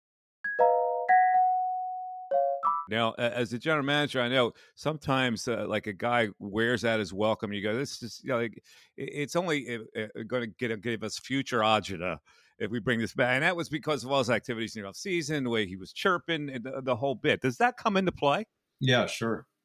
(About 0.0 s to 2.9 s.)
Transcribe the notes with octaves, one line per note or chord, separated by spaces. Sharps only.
G#6
B4 D#5 F5 A#5
F#5 G#6 A#6 B6
F#5
C#5 F5
B5 D6 E6